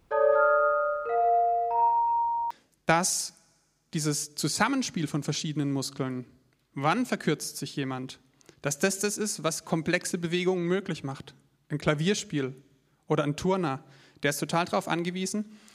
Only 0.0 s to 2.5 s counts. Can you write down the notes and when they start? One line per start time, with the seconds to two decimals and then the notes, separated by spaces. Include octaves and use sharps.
0.11 A4 C#5 D5 A5 D#6
0.32 D5 D#6 F6
1.05 A#4 F5
1.71 A#5